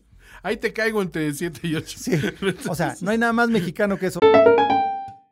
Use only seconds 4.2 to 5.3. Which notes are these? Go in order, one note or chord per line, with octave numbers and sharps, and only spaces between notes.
A4
E5
A#4
G#5
G5